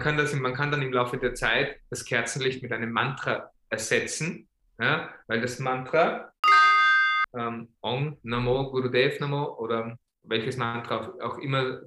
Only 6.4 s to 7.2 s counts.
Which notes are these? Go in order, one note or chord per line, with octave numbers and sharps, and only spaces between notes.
D#6 G6 C7